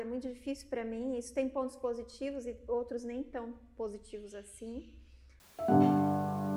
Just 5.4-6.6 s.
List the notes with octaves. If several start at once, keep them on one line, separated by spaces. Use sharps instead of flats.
E5
G2 D3 G3 F#5